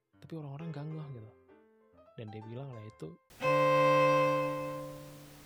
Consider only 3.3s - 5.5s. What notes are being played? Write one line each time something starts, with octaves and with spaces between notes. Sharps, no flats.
D3 C5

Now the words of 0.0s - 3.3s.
tapi orang-orang ganggu gitu. Dan dia bilang lah itu